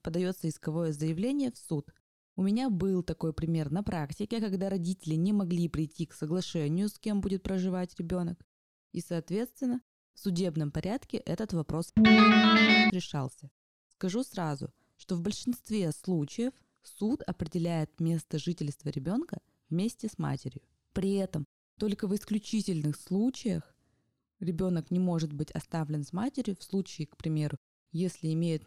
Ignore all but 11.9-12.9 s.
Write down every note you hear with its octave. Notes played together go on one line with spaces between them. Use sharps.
A3
G#3 F#4
G#4
F#4
E4
D4
F#4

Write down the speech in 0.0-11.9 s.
подается исковое заявление в суд. У меня был такой пример на практике, когда родители не могли прийти к соглашению, с кем будет проживать ребенок. И, соответственно, в судебном порядке этот вопрос